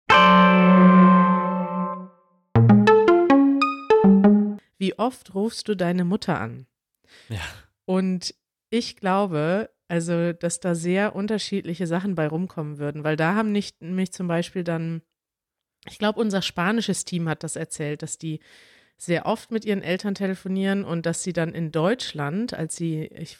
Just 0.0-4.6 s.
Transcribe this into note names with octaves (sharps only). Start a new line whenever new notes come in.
F#3 A4 C5 D5
A#2
G#3
A4
F4
C#4
D#6
A4
G3
G#3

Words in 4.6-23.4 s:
wie oft rufst du deine Mutter an? Ja. Und ich glaube, also, dass da sehr unterschiedliche Sachen bei rumkommen würden, weil da haben nicht mich zum Beispiel dann, ich glaube, unser spanisches Team hat das erzählt, dass die sehr oft mit ihren Eltern telefonieren und dass sie dann in Deutschland, als sie, ich